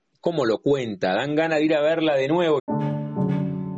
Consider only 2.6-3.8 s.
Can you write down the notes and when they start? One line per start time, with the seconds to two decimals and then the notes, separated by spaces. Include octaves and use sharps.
2.68 D3 A3 D4
3.16 F#2 D3 F#3